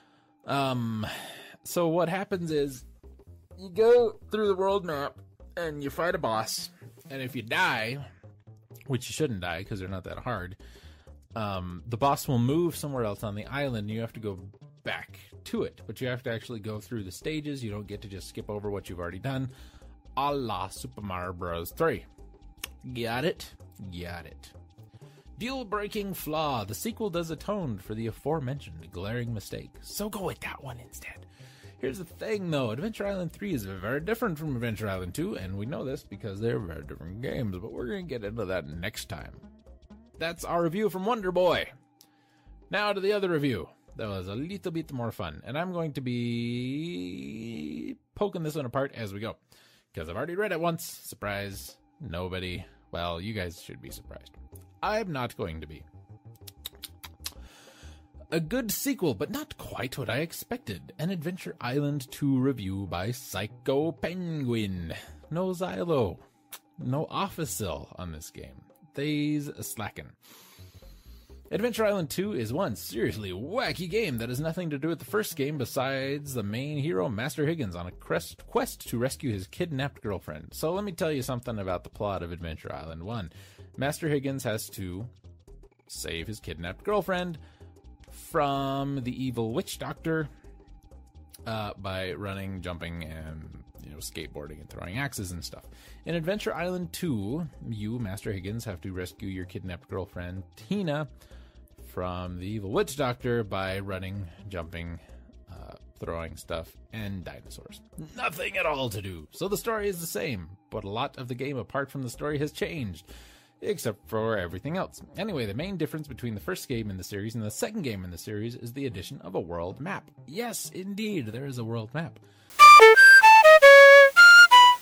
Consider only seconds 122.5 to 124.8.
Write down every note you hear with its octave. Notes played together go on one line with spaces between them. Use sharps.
D6
A4
G6
A5
D#5
C#5
F6
B5